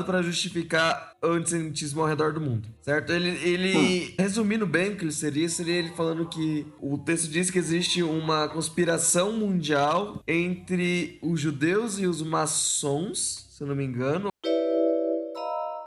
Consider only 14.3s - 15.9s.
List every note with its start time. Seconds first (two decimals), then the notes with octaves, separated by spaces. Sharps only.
14.44 E4 G4 B4 C#5 D5 E5
15.35 D#5 F5 A#5 B5 E6